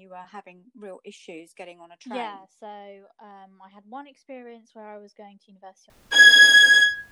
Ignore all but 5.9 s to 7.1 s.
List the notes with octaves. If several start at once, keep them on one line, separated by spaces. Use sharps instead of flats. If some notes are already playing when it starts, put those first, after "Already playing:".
G#6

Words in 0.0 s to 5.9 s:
you were having real issues getting on a train. Yeah, so um, I had one experience where I was going to university